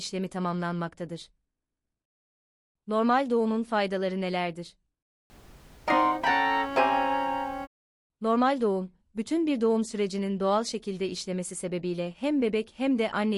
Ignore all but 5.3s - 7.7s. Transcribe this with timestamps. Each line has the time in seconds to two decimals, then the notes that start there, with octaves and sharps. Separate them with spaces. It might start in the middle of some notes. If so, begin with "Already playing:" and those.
5.88 C4 D#4 A#4 D5 D#5 F#5 C6
6.24 C#4 A4 F#5 G5 A#5 B5
6.76 C4 G4 C5 E5 G#5 A#5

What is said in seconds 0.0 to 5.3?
işlemi tamamlanmaktadır. Normal doğumun faydaları nelerdir?